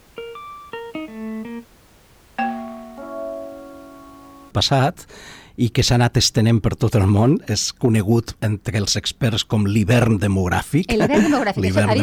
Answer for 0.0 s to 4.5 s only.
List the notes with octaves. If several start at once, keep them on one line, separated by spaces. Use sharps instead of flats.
A#4
D6
A#4
D#4
A3
A#3
A#3 F#4 E5 G5
C#4 E4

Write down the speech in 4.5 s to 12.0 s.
passat i que s'ha anat estenent per tot el món. És conegut entre els experts com l'hivern demogràfic. L'hivern demogràfic, havia